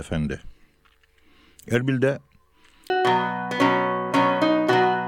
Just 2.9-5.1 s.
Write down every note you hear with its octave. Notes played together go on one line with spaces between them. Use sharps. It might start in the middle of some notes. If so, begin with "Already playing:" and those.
Already playing: F#4
B2 F#3
B3
B2 F#3 C#4
B2 F#3 C#4
D#4
B2 F#3 F#4